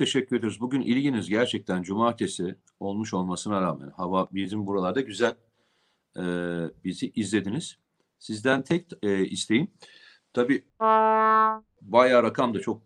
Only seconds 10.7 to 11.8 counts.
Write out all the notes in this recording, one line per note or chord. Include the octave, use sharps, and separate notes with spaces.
A3